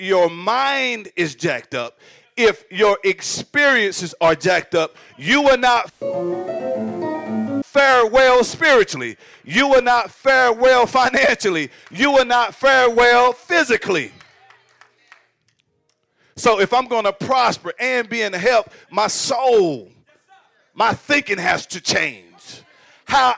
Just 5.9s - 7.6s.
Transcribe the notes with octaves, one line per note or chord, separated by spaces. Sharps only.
C#5
F3
F#4
E5
C4
A2
F2
D#4
G5
A2
C#4